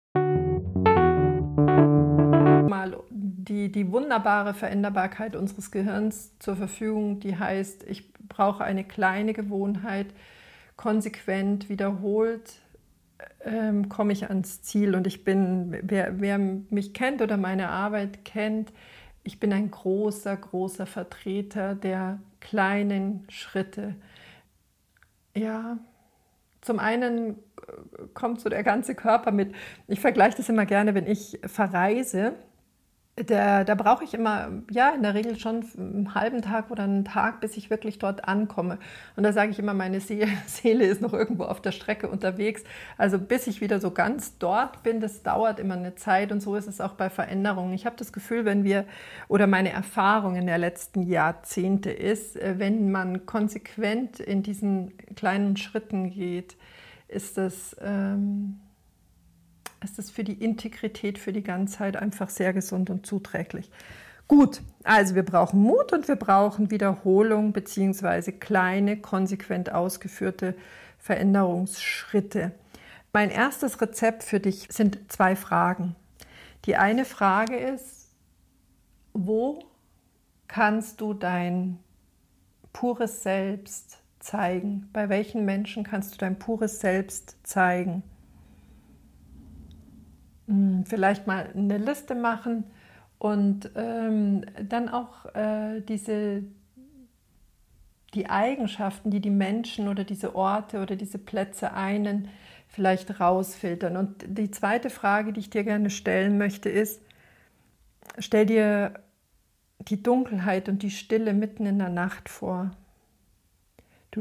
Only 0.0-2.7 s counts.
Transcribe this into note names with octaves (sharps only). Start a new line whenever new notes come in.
D3 F#4
E2
F#2
F#2
A4
E2 F#4
D3
D2
D3
F#4
D3 E4
E2
D3 E4
E4
D3
F#4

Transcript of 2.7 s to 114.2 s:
mal die, die wunderbare Veränderbarkeit unseres Gehirns zur Verfügung, die heißt, ich brauche eine kleine Gewohnheit, konsequent wiederholt ähm, komme ich ans Ziel. Und ich bin, wer, wer mich kennt oder meine Arbeit kennt, ich bin ein großer, großer Vertreter der kleinen Schritte. Ja, zum einen äh, kommt so der ganze Körper mit. Ich vergleiche das immer gerne, wenn ich verreise da, da brauche ich immer, ja, in der Regel schon einen halben Tag oder einen Tag, bis ich wirklich dort ankomme. Und da sage ich immer, meine Seele ist noch irgendwo auf der Strecke unterwegs. Also bis ich wieder so ganz dort bin, das dauert immer eine Zeit. Und so ist es auch bei Veränderungen. Ich habe das Gefühl, wenn wir, oder meine Erfahrung in der letzten Jahrzehnte ist, äh, wenn man konsequent in diesen kleinen Schritten geht, ist das... Ähm, ist es für die Integrität, für die Ganzheit einfach sehr gesund und zuträglich. Gut, also wir brauchen Mut und wir brauchen Wiederholung beziehungsweise kleine, konsequent ausgeführte Veränderungsschritte. Mein erstes Rezept für dich sind zwei Fragen. Die eine Frage ist, wo kannst du dein pures Selbst zeigen? Bei welchen Menschen kannst du dein pures Selbst zeigen? Hm, vielleicht mal eine Liste machen und ähm, dann auch äh, diese die Eigenschaften, die die Menschen oder diese Orte oder diese Plätze einen, vielleicht rausfiltern. Und die zweite Frage, die ich dir gerne stellen möchte, ist, stell dir die Dunkelheit und die Stille mitten in der Nacht vor. Du